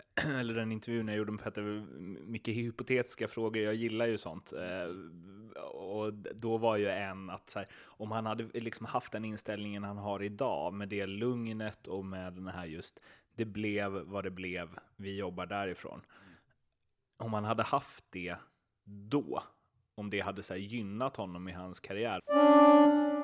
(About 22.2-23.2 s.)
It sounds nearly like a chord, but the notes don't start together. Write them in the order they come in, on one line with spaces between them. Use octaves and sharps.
D5 C#4 D4